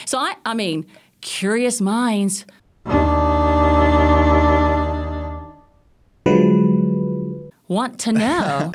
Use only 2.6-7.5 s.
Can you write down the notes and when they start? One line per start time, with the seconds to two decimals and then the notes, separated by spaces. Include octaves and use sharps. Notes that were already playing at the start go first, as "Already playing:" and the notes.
2.86 D#2 D4
6.26 D3 F3 F#3 G#3 B4